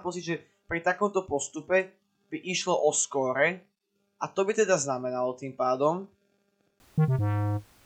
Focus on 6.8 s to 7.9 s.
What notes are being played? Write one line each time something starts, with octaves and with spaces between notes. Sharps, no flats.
D#3
C3
G#2